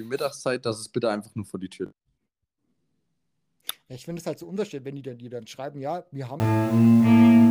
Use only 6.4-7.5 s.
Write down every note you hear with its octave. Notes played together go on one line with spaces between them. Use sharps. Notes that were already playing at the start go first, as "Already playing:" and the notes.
Already playing: A2
A#2
A2 A#3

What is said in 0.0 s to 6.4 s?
Mittagszeit, dass es bitte einfach nur vor die Tür. Ich finde es halt so unterschiedlich, wenn die dann, die dann schreiben, ja, wir haben